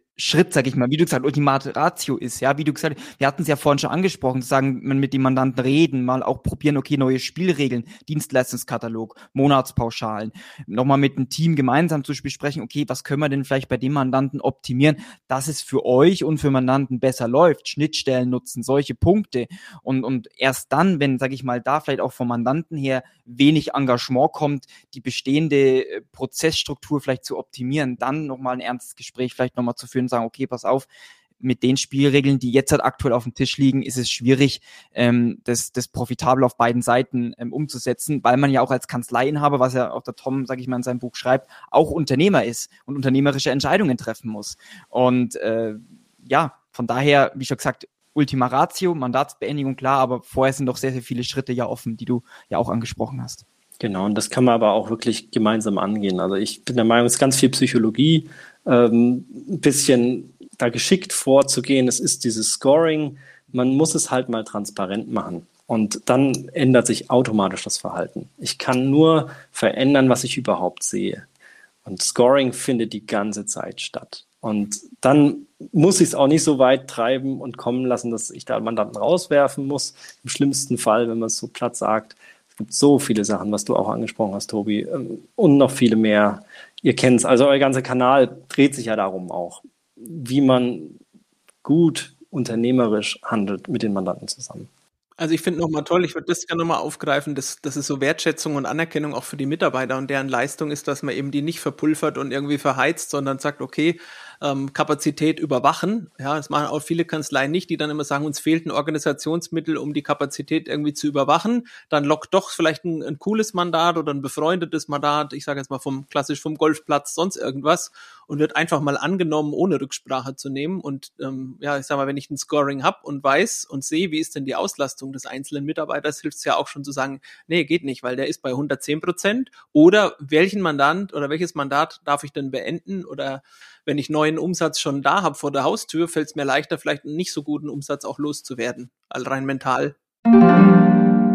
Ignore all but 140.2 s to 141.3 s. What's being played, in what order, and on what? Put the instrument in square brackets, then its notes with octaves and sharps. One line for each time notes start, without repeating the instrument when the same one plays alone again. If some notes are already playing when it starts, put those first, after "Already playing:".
[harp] A#3
G4
F3
D4
G3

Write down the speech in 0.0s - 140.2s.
Schritt, sag ich mal, wie du gesagt, Ultimate Ratio ist, ja, wie du gesagt, wir hatten es ja vorhin schon angesprochen, zu sagen, man mit dem Mandanten reden, mal auch probieren, okay, neue Spielregeln, Dienstleistungskatalog, Monatspauschalen, nochmal mit dem Team gemeinsam zu besprechen, okay, was können wir denn vielleicht bei dem Mandanten optimieren, dass es für euch und für Mandanten besser läuft, Schnittstellen nutzen, solche Punkte. Und, und erst dann, wenn, sag ich mal, da vielleicht auch vom Mandanten her wenig Engagement kommt, die bestehende äh, Prozessstruktur vielleicht zu optimieren, dann nochmal ein ernstes Gespräch vielleicht nochmal zu führen, sagen, okay, pass auf, mit den Spielregeln, die jetzt halt aktuell auf dem Tisch liegen, ist es schwierig, ähm, das, das profitabel auf beiden Seiten ähm, umzusetzen, weil man ja auch als Kanzleiinhaber, was ja auch der Tom, sage ich mal, in seinem Buch schreibt, auch Unternehmer ist und unternehmerische Entscheidungen treffen muss. Und äh, ja, von daher, wie schon gesagt, Ultima Ratio, Mandatsbeendigung, klar, aber vorher sind doch sehr, sehr viele Schritte ja offen, die du ja auch angesprochen hast. Genau, und das kann man aber auch wirklich gemeinsam angehen. Also ich bin der Meinung, es ist ganz viel Psychologie, ähm, ein bisschen da geschickt vorzugehen. Es ist dieses Scoring, man muss es halt mal transparent machen. Und dann ändert sich automatisch das Verhalten. Ich kann nur verändern, was ich überhaupt sehe. Und Scoring findet die ganze Zeit statt. Und dann muss ich es auch nicht so weit treiben und kommen lassen, dass ich da Mandanten rauswerfen muss. Im schlimmsten Fall, wenn man es so platt sagt. Gibt so viele Sachen, was du auch angesprochen hast, Tobi, ähm, und noch viele mehr. Ihr kennt es. Also euer ganzer Kanal dreht sich ja darum auch, wie man gut unternehmerisch handelt mit den Mandanten zusammen. Also ich finde nochmal toll, ich würde das gerne nochmal aufgreifen, dass, dass es so Wertschätzung und Anerkennung auch für die Mitarbeiter und deren Leistung ist, dass man eben die nicht verpulvert und irgendwie verheizt, sondern sagt, okay, ähm, Kapazität überwachen. Ja, das machen auch viele Kanzleien nicht, die dann immer sagen, uns fehlt ein Organisationsmittel, um die Kapazität irgendwie zu überwachen. Dann lockt doch vielleicht ein, ein cooles Mandat oder ein befreundetes Mandat, ich sage jetzt mal vom klassisch vom Golfplatz, sonst irgendwas und wird einfach mal angenommen, ohne Rücksprache zu nehmen. Und ähm, ja, ich sag mal, wenn ich ein Scoring habe und weiß und sehe, wie ist denn die Auslastung des einzelnen Mitarbeiters, hilft es ja auch schon zu sagen, nee, geht nicht, weil der ist bei 110 Prozent. Oder welchen Mandant oder welches Mandat darf ich denn beenden? Oder wenn ich neuen Umsatz schon da habe vor der Haustür, fällt es mir leichter, vielleicht einen nicht so guten Umsatz auch loszuwerden, also rein mental.